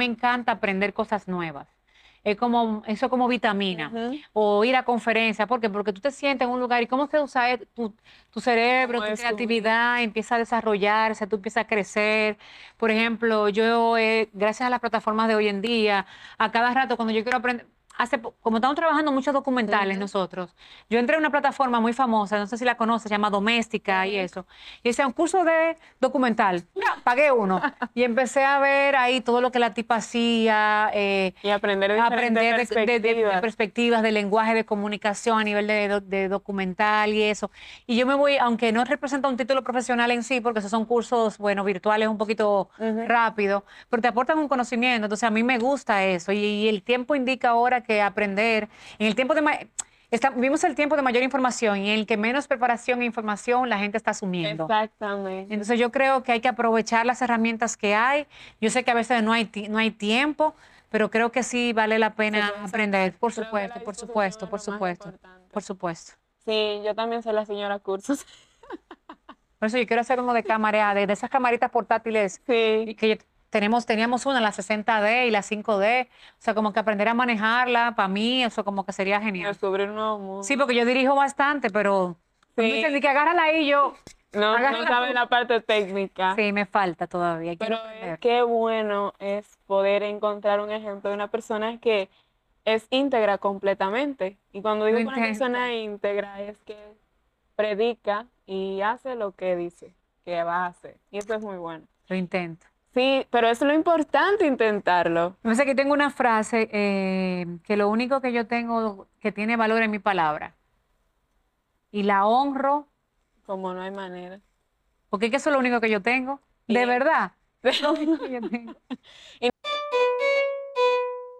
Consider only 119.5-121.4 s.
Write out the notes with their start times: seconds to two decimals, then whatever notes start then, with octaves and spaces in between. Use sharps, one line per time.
119.64 D5
119.92 B4
120.20 C#5
120.76 B4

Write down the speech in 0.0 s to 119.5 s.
encanta aprender cosas nuevas. Es como, eso como vitamina. O ir a conferencias, ¿por qué? Porque tú te sientes en un lugar y cómo se usa eh, tu, tu cerebro, tu creatividad, empieza a desarrollarse, tú empiezas a crecer. Por ejemplo, yo, eh, gracias a las plataformas de hoy en día, a cada rato cuando yo quiero aprender, hace, como estamos trabajando muchos documentales nosotros, yo entré a una plataforma muy famosa, no sé si la conoces, se llama Doméstica y eso, y decía un curso de documental, pagué uno, y empecé a ver ahí todo lo que la tipa hacía, eh, Y aprender de aprender de, de- de- de perspectivas. perspectivas, de lenguaje, de comunicación a nivel de, do- de documental y eso. Y yo me voy, aunque no representa un título profesional en sí, porque esos son cursos, bueno, virtuales un poquito rápido, pero te aportan un conocimiento. Entonces a mí me gusta eso. Y, y el tiempo indica ahora que aprender, en el tiempo de... ma- está- vivimos el tiempo de mayor información y en el que menos preparación e información la gente está asumiendo. Exactamente. Entonces yo creo que hay que aprovechar las herramientas que hay. Yo sé que a veces no hay, no hay tiempo, pero creo que sí vale la pena aprender. Por que supuesto, por supuesto, es por supuesto, por supuesto. Sí, yo también soy la señora Cursos. Por eso yo quiero hacer uno de cámara, de, de esas camaritas portátiles Sí. que tenemos, teníamos una, la 60D y la 5D. O sea, como que aprender a manejarla, para mí, eso como que sería genial. Descubrir un nuevo mundo. Sí, porque yo dirijo bastante, pero Sí. me dicen que agárrala ahí yo. No, no saben la parte técnica. Sí, me falta todavía. Pero es qué bueno es poder encontrar un ejemplo de una persona que es íntegra completamente. Y cuando digo una persona íntegra es que predica y hace lo que dice que va a hacer. Y eso es muy bueno. Lo intento. Sí, pero es lo importante intentarlo. Me parece que tengo una frase eh, que lo único que yo tengo que tiene valor es mi palabra. Y la honro Como no hay manera. porque es que eso es lo único que yo tengo. De verdad. Lo único que yo tengo. Y